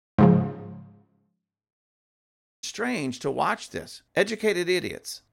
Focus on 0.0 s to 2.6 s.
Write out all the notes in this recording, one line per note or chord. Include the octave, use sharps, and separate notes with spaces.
G#2 C#3 F3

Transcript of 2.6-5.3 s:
strange to watch this. Educated idiots.